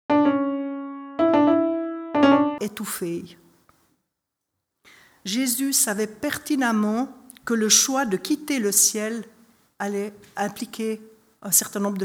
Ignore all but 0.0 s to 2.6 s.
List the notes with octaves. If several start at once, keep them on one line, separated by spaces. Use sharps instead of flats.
D4
C#4
E4
D4
E4
D4
C#4
D4